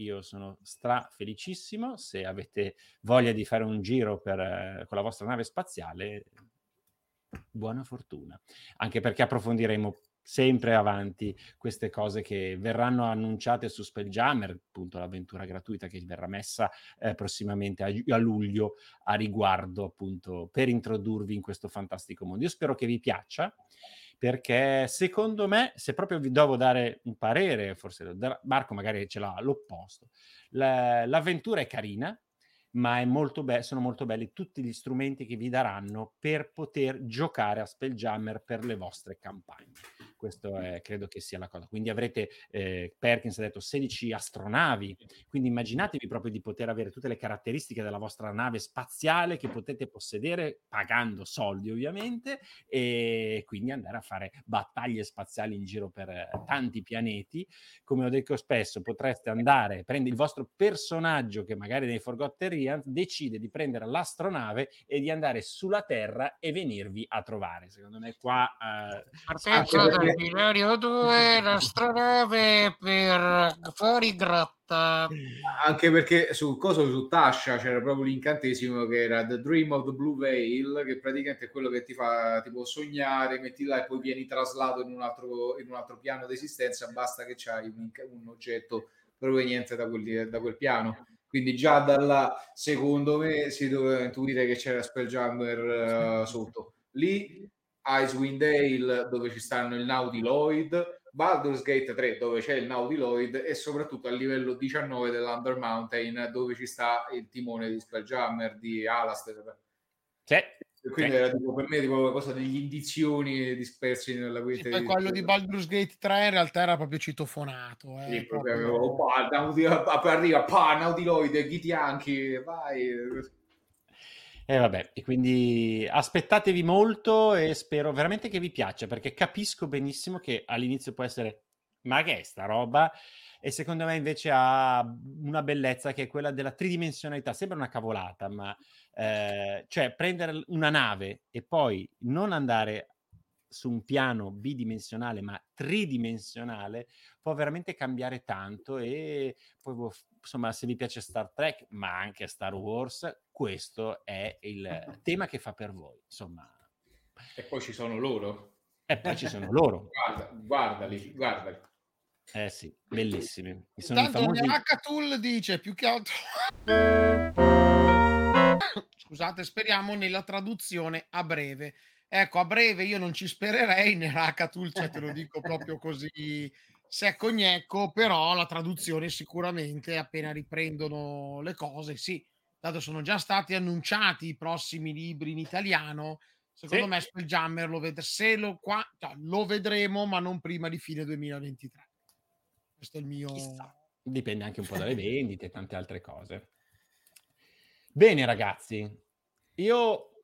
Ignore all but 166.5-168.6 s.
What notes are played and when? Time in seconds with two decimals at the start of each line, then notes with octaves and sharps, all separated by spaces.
166.68 E2 A3 E4 G6 G#6
167.38 D#2 C3 F3 A#5
167.88 A#4
168.34 F3 C4 B4 C#5 E5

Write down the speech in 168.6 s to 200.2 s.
scusate, speriamo nella traduzione a breve. Ecco, a breve io non ci spererei nell'Hackatul, cioè te lo dico proprio così secco gnecco, però la traduzione sicuramente appena riprendono le cose, sì. Dato sono già stati annunciati i prossimi libri in italiano, secondo Sì. me Spelljammer lo, ved- se lo, qua, cioè, lo vedremo, ma non prima di fine 2023. Questo è il mio... Chissà. Dipende anche un po' dalle vendite e tante altre cose. Bene, ragazzi, io